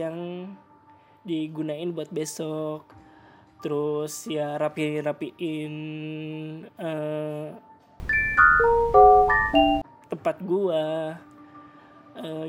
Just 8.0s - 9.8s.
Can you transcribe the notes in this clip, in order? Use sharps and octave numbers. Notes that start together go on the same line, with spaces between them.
A6 D7
C#6 D#6 F6 F#6 A6
A#4 A#5
G#4 C5 F#5 D6
A5 B5 D6 A6 A#6
D4 E5 G5 F7